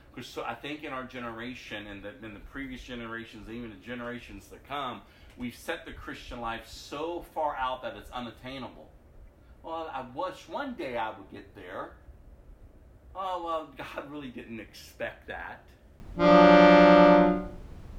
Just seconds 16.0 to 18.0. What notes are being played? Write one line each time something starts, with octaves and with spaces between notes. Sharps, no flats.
F3 F#3 D4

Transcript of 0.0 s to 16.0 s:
Because so I think in our generation and the, in the previous generations, even the generations to come, we've set the Christian life so far out that it's unattainable. Well, I wish one day I would get there. Oh, well, God really didn't expect that.